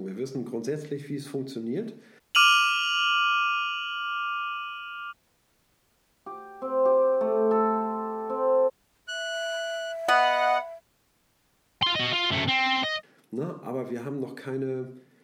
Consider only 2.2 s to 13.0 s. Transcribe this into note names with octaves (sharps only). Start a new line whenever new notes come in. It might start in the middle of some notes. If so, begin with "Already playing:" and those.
D6 F6 D#7 F7 F#7
G4
C4
G4
A3
A4
C6
C4
E5 F#6
B3 D#5 F#5
F4 C6
F#4 D#5
F4
F#2 A3
C4
D#5